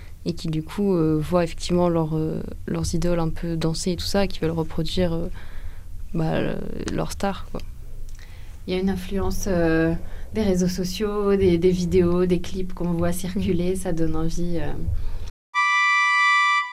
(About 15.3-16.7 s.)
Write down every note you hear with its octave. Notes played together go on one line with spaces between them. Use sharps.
B5 D6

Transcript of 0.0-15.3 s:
et qui du coup voient effectivement leur, leurs idoles un peu danser et tout ça, et qui veulent reproduire bah, leur star. Quoi il y a une influence euh, des réseaux sociaux, des, vidéos, des clips qu'on voit circuler, ça donne envie. Euh.